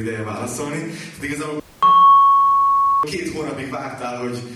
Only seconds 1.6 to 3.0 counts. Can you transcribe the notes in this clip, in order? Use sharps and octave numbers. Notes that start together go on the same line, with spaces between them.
C#6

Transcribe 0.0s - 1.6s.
ideje válaszolni. Tehát igazából